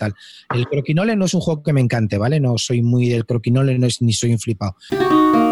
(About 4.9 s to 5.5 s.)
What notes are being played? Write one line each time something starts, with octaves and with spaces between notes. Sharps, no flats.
G4
F#4
D#4
A#3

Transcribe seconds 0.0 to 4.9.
tal. El croquinole no es un juego que me encante, ¿vale? No soy muy del croquinole, no es, ni soy un flipado.